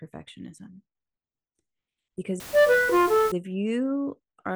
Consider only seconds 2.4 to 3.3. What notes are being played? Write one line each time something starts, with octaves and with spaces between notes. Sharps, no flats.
D5
B4
F4
A4